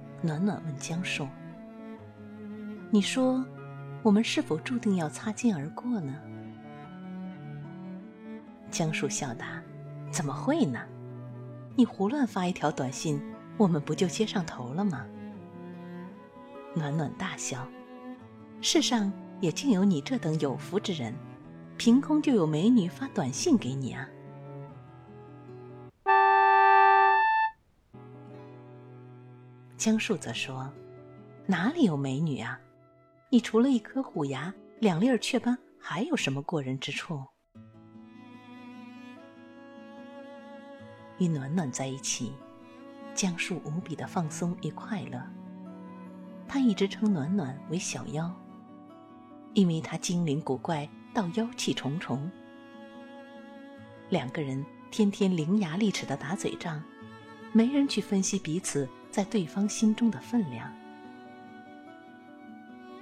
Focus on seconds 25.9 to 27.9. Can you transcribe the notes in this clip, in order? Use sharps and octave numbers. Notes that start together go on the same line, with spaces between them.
G4 A5